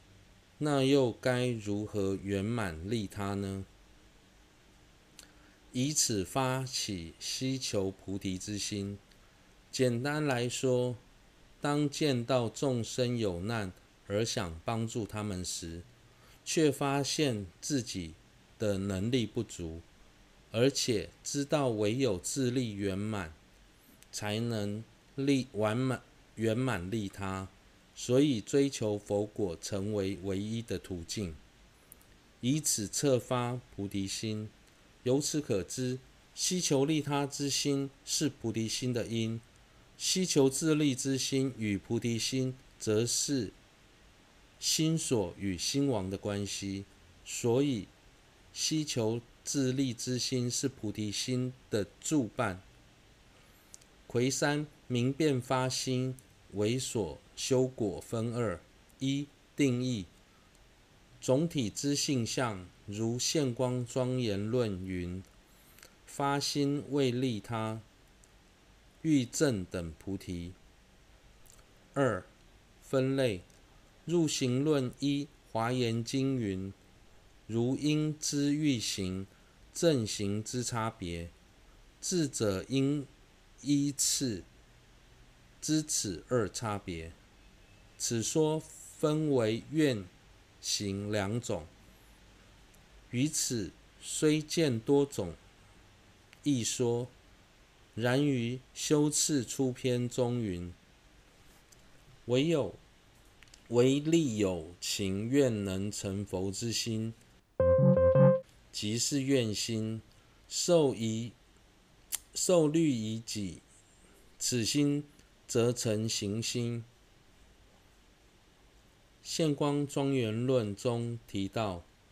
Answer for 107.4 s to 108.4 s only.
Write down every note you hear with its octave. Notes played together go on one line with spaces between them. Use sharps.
F2 C5
C#3 F#3
F2 C5
C#3 F#3 C5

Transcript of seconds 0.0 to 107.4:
那又该如何圆满利他呢？以此发起希求菩提之心。简单来说，当见到众生有难而想帮助他们时，却发现自己的能力不足。而且知道唯有自利圆满，才能利完满圆满利他，所以追求佛果成为唯一的途径。以此侧发菩提心，由此可知，希求利他之心是菩提心的因，希求自利之心与菩提心则是心所与心王的关系。所以，希求。自利之心是菩提心的助伴。魁三明辨发心为所修果分二：一、定义。总体之性相，如现光庄严论云：发心为利他，欲正等菩提。二、分类。入行论一华严经云：如因知欲行。正行之差别，智者应依次知此二差别。此说分为愿行两种，于此虽见多种一说，然于修次出篇中云：唯有唯利有情愿能成佛之心，